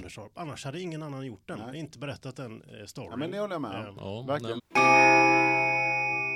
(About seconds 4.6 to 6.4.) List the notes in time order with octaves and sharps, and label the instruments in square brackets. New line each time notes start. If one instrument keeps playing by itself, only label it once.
[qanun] C3 D#5 [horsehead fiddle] E4 [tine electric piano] G#5 D6 [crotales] C#7 D#7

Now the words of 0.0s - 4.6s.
Anderstorp. Annars hade ingen annan gjort den, Nej. inte berättat den eh, storyn. Ja, men det håller jag med om. Ja, Verkligen.